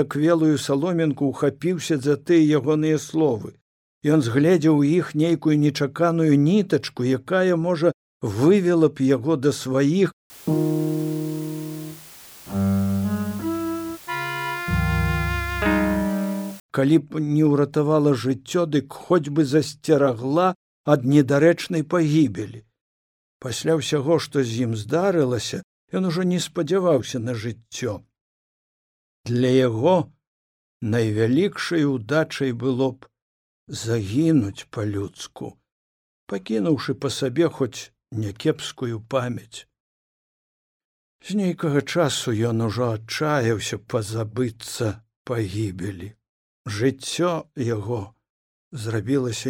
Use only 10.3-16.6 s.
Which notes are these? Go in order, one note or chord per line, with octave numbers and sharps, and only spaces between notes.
D#3 F4
G2
G#3
E4
C#3 F4 B5
C#2 G2 D#3 F3
G3 G#3 D#4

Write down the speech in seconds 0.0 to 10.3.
квелую саломінку ухапіўся за тыя ягоныя словы. Ён згледзеў у іх нейкую нечаканую нітачку якая можа вывела б яго да сваіх